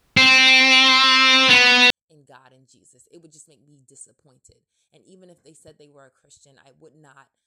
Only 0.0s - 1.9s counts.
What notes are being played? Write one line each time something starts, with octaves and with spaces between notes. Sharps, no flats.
C4
B3